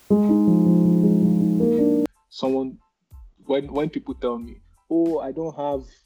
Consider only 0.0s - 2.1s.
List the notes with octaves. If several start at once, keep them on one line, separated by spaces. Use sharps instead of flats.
G#3
D#4
F3
F3
F3
G#3
F3
D#4
A#3
D4